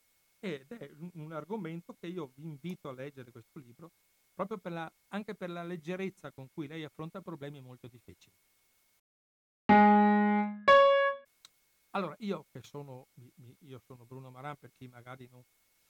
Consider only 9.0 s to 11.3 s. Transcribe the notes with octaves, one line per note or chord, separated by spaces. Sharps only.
G#3
C#5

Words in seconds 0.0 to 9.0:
ed è un, argomento che io vi invito a leggere questo libro proprio per la, anche per la leggerezza con cui lei affronta problemi molto difficili.